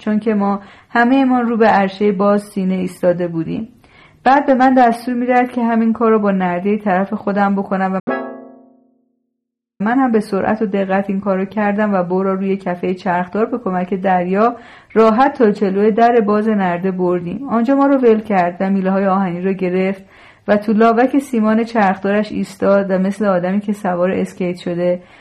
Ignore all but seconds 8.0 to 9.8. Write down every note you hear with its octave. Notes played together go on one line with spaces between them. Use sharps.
A#3 C4 G4 C#5 E5 G#5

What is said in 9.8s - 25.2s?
من هم به سرعت و دقت این کار کردم و بو را روی کفه چرخدار به کمک دریا راحت تا جلوی در باز نرده بردیم. آنجا ما رو ول کرد و میله های آهنی را گرفت و تو لاوک سیمان چرخدارش ایستاد و مثل آدمی که سوار اسکیت شده